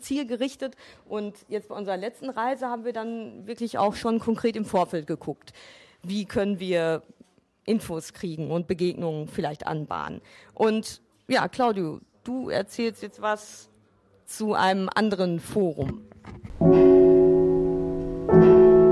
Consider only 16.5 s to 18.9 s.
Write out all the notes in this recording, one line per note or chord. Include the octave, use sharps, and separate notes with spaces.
E3 C#4 F#4
E3 A3 F#4 A4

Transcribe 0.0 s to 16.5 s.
zielgerichtet. Und jetzt bei unserer letzten Reise haben wir dann wirklich auch schon konkret im Vorfeld geguckt. Wie können wir Infos kriegen und Begegnungen vielleicht anbahnen? Und ja, Claudio, du erzählst jetzt was zu einem anderen Forum.